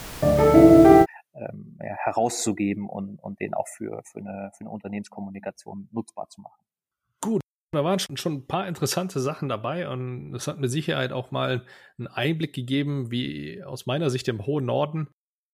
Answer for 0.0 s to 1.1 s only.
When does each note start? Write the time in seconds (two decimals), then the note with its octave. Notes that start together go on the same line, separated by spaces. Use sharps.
0.22 D2 D5
0.38 A4
0.54 C3 E3 E4
0.69 E4
0.85 G4